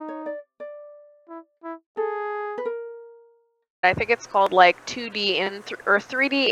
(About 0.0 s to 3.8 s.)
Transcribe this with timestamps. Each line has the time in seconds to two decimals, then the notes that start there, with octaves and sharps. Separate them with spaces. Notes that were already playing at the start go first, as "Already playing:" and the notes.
Already playing: D#4
0.08 C#5
0.26 D5
0.60 D5
1.28 E4
1.63 E4
1.97 G#4 A4
2.58 B4
2.65 A#4